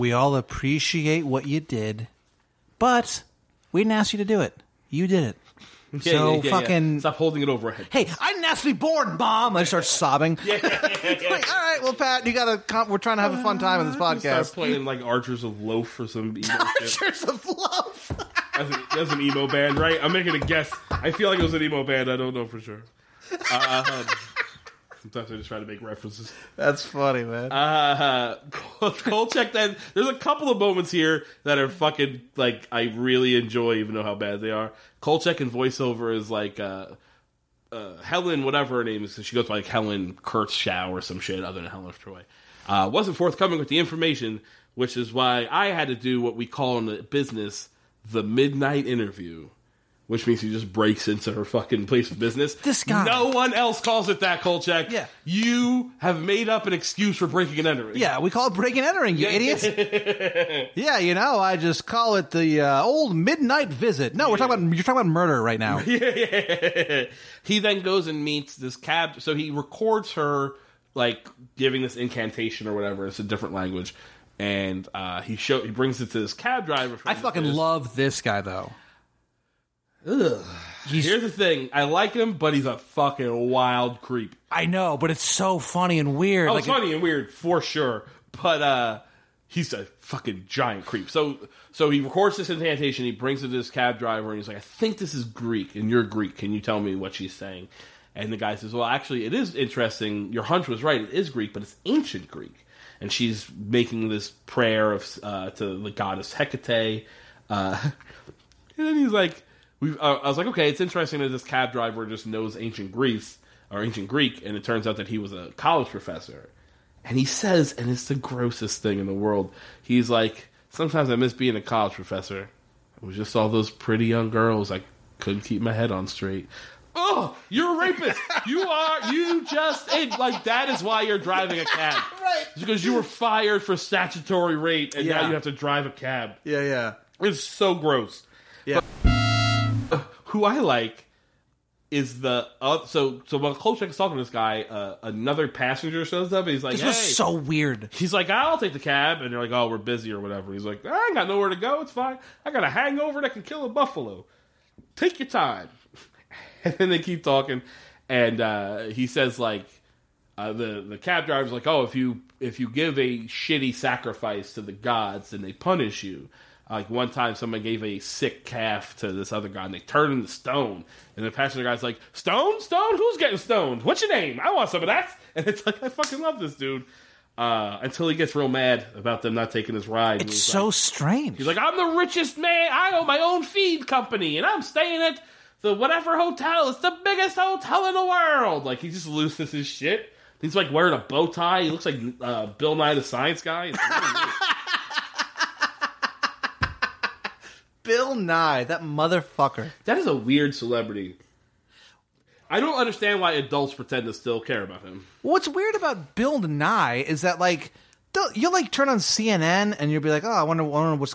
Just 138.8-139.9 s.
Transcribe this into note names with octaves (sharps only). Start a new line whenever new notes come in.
A2 B3 C#4 E5 F5